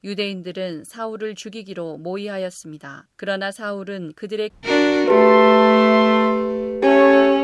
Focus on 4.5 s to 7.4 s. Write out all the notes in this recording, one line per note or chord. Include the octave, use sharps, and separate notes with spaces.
D4 F#4 A#4
A3 G4 B4 E5 A5 C6
A3 C#4 G4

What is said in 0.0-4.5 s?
유대인들은 사울을 죽이기로 모의하였습니다. 그러나 사울은 그들의